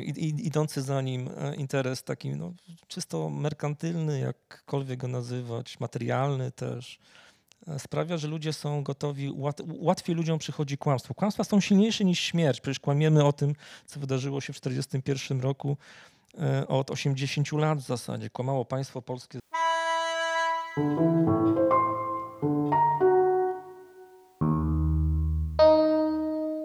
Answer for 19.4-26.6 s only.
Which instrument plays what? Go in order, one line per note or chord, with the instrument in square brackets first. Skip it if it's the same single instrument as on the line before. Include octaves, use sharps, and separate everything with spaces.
[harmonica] E4 [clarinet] B5
[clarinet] B5
[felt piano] D3
E3
A2
C5
C6
D3
A#5
F#4
[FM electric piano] D#2
D#4